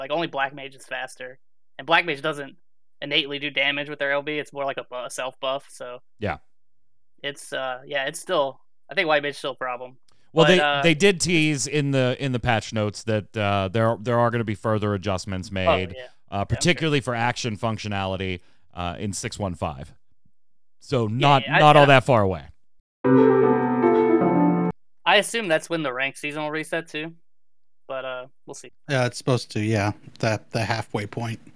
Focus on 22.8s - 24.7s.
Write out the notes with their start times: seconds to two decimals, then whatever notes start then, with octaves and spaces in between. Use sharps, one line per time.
23.04 C3 B4
23.18 A4
23.30 G4
23.42 B3 A4
23.82 F4 A4
24.09 E4
24.21 F3
24.35 D4